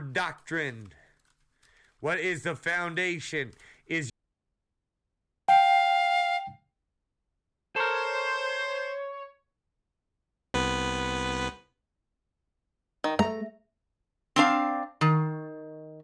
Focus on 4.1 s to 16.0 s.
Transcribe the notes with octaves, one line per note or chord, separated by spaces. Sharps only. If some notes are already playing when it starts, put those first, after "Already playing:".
F5 G5
A4 A#4 C5 C#5
C2 B3 B4
D#3
A3 A#5
C4 D4 F5
D#3